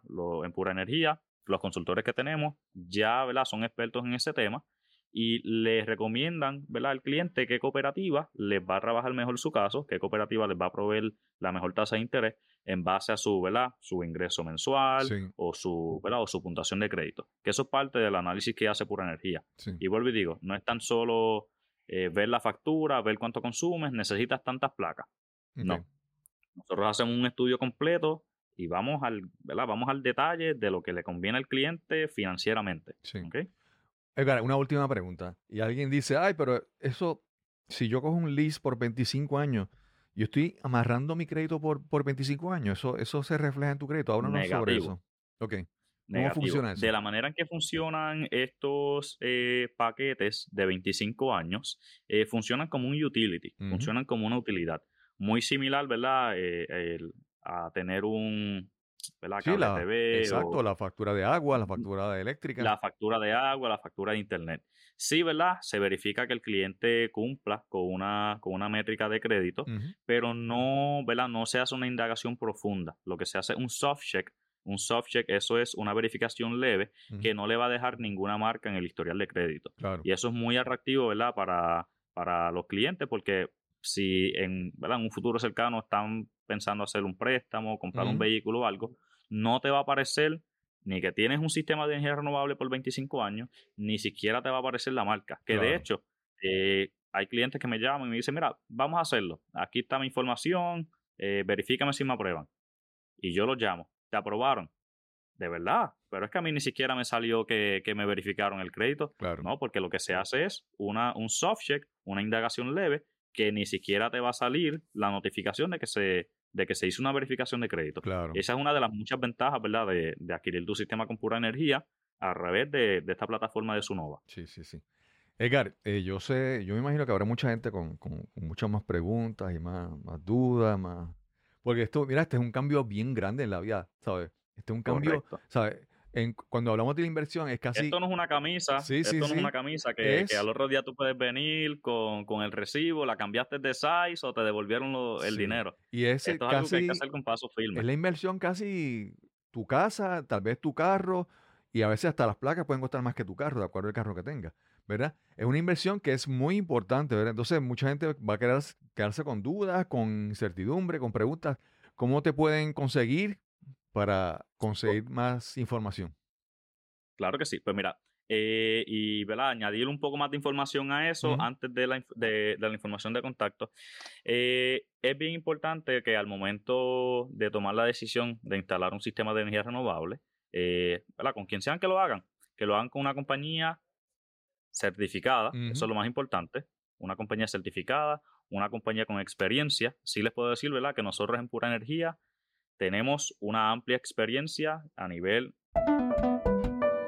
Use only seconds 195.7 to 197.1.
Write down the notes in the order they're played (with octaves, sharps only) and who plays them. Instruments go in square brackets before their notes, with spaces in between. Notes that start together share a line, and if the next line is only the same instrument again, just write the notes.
[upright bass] B3 [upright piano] E5
[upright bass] D4
B3
[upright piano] D5
[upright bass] A3
B3
[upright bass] G3 [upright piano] B4
[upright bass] B3
[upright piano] D5